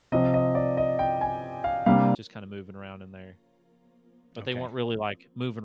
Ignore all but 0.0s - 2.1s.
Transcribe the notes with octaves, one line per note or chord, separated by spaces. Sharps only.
C3 F3 C4 D#5
D#5
D5
D#5
G5
G#5
F5
C3 G3 A#3 D4 F5